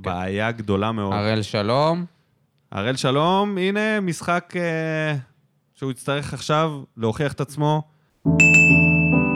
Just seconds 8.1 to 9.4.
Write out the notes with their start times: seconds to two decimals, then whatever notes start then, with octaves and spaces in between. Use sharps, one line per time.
8.25 E2 D3 A3
8.40 E7
8.54 E7
8.69 E2 D3 A3
9.12 D3 G3 B3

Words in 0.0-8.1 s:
בעיה גדולה מאוד. הראל שלום. הראל שלום, הנה משחק אה, שהוא יצטרך עכשיו להוכיח את עצמו